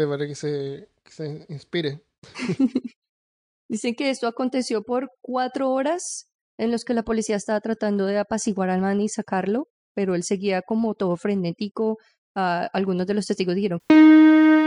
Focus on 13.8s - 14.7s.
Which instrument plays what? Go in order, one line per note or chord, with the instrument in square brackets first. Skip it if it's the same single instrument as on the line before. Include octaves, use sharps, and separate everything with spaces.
[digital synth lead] D#4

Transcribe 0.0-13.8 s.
para que se, que se inspire. Dicen que esto aconteció por cuatro horas en los que la policía estaba tratando de apaciguar al man y sacarlo, pero él seguía como todo frenético. Ah, algunos de los testigos dijeron